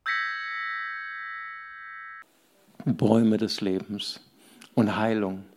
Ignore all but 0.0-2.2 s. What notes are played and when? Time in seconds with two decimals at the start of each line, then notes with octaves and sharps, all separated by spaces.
0.06 E6 G6 G#6 A#6 B6 C#7